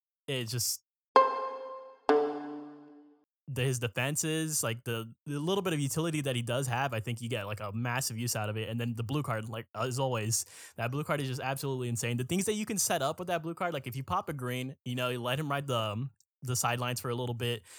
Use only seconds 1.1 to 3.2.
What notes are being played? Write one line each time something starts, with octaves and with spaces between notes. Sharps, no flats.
C5
D3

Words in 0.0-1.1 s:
it just,